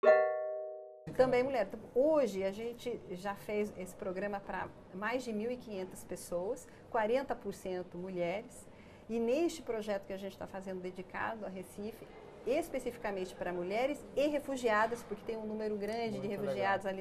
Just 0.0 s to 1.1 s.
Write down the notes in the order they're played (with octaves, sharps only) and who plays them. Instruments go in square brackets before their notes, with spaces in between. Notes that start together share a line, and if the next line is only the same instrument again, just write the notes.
[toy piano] G4 A#4 B4 D#5 F5 F#5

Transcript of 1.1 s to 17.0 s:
Então. Também mulheres. Então, hoje a gente já fez esse programa para mais de 1.500 pessoas, 40% mulheres. E neste projeto que a gente está fazendo dedicado a Recife, especificamente para mulheres e refugiadas, porque tem um número grande Muito de refugiados legal.